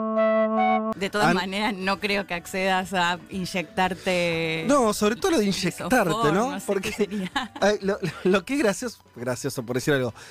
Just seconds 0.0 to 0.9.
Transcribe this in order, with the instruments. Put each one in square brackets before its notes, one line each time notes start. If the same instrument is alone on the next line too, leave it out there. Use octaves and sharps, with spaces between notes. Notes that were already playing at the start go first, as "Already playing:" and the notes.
Already playing: [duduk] A3
[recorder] E5
F#5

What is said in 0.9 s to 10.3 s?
De todas An- maneras, no creo que accedas a inyectarte. No, sobre todo lo de inyectarte, ¿no? no sé Porque ay, lo, lo que es gracioso, gracioso por decir algo,